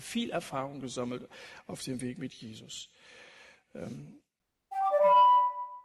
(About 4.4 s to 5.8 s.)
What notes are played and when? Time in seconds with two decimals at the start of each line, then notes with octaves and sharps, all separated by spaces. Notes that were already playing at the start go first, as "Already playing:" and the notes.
4.72 G5
4.82 D6
4.91 D5
5.00 B5